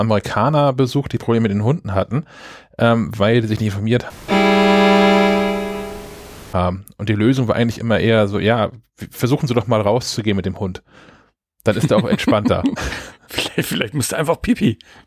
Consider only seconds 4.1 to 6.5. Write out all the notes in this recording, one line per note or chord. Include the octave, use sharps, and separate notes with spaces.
G3 E4 G#4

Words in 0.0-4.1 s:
Amerikaner besucht, die Probleme mit den Hunden hatten, ähm, weil die sich nicht informiert